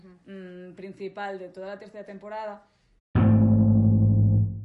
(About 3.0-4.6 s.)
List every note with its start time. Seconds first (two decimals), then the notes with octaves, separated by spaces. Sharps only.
3.15 A1 G#2 A3 C4